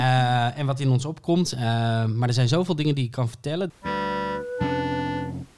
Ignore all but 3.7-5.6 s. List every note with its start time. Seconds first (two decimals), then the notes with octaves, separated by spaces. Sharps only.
3.85 D2 G3 B4
4.61 F2 C3 C#4 D4